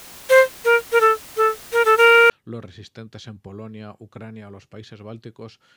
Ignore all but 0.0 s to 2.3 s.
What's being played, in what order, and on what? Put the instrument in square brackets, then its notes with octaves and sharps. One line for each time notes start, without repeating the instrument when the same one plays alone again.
[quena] C5
A#4
A#4
A4
A4
A#4
A4
A#4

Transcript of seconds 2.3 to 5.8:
los resistentes en Polonia, Ucrania o los países bálticos